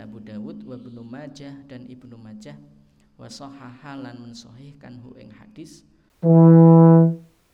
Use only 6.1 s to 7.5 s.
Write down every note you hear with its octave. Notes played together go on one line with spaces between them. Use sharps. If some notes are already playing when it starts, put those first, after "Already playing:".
E3